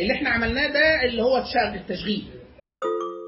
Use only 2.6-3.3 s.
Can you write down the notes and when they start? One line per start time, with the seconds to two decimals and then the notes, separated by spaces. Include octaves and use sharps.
2.82 F4 A4 C5 D#6
3.00 D6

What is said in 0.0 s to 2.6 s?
اللي إحنا عملناه ده اللي هو التشغيل.